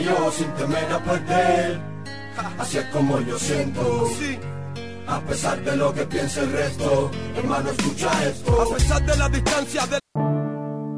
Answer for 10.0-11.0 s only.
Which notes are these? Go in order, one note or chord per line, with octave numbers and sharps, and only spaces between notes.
D3 A3 D4